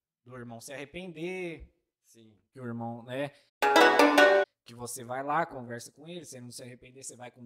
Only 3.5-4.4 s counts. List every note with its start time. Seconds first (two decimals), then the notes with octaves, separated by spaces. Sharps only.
3.62 C#3
3.76 E4
3.80 B3 F#4
3.99 D3 D4
4.18 G3 F#4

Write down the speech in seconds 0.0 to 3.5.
do irmão se arrepender, Sim. que o irmão, né,